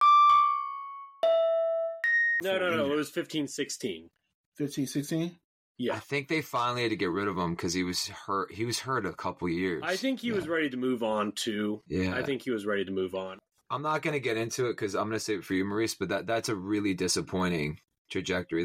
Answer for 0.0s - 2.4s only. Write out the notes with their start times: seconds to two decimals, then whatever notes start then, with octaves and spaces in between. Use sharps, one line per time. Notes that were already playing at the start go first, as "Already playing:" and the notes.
0.01 D6
0.30 C#6
1.23 E5
2.04 A#6